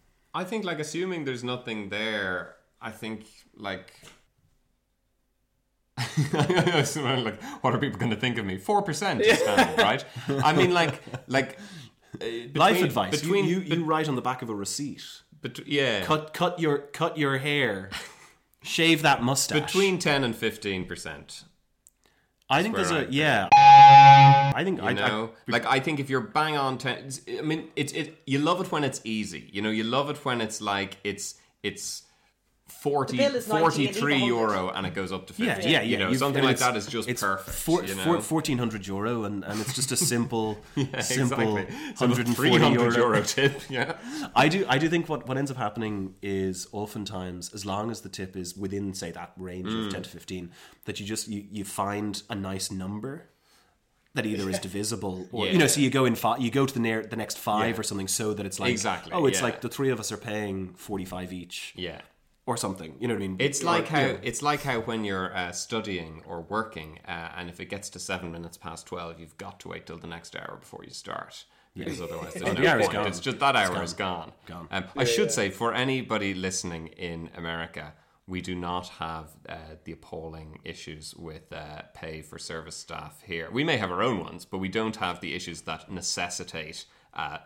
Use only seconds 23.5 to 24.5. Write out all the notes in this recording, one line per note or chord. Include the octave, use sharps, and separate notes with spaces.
C#3 G#5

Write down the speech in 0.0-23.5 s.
I think like assuming there's nothing there. I think like. I was like, what are people going to think of me? Four percent, right? I mean, like, like uh, Life advice. between you, you, you write on the back of a receipt. But yeah, Cut cut your cut your hair. Shave that mustache. between ten and fifteen percent. I think there's a yeah.